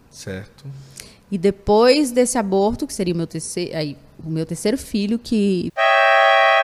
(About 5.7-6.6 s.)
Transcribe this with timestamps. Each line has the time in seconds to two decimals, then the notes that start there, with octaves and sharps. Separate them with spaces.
5.78 C#5 D#5 E5 G5